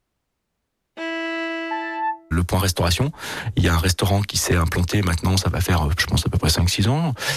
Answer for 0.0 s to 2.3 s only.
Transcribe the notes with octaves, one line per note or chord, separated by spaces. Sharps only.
E4
A5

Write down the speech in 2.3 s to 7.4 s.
le point restauration. Il y a un restaurant qui s'est implanté maintenant, ça va faire, euh, je pense à peu près 5-6 ans,